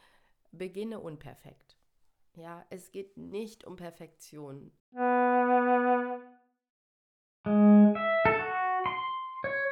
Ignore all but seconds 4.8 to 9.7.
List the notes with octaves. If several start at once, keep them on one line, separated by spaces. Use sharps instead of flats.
B3
G#3
E5
A4
F#4
C6
C#5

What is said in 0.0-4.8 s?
beginne unperfekt. Ja, es geht nicht um Perfektion.